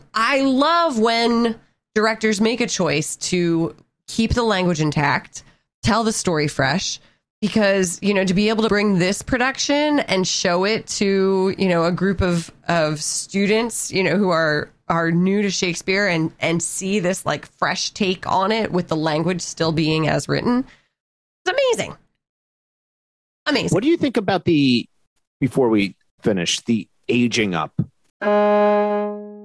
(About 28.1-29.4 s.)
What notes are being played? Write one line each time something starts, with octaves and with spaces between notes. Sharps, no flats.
G#3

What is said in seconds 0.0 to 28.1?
I love when directors make a choice to keep the language intact, tell the story fresh, because you know to be able to bring this production and show it to you know a group of of students, you know, who are are new to Shakespeare and and see this like fresh take on it with the language still being as written. It's amazing. Amazing. What do you think about the before we finish the aging up?